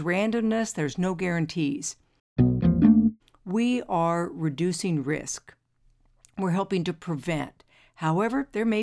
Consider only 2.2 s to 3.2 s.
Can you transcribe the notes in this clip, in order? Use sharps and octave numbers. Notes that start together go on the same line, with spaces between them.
B1 B2 B3
G#1 D#2 E3 F3
G#1 A3 A#3 D4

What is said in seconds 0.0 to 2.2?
randomness, there's no guarantees.